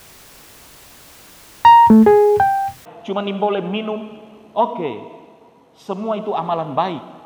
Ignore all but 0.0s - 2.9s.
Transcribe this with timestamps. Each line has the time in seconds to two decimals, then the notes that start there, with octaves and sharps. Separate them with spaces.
1.65 A#5
1.90 A3
2.06 G#4
2.40 G5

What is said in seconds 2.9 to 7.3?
cuma boleh minum. Oke, semua itu amalan baik.